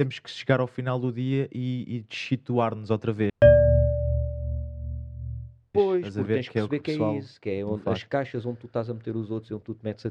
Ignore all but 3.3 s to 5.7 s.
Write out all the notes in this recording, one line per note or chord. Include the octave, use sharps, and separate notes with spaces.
D2 A#2 D5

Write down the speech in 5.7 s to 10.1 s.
Pois, a ver tens que que é que o pessoal é isso, que é onde, as caixas onde tu estás a meter os outros e onde tu te metes a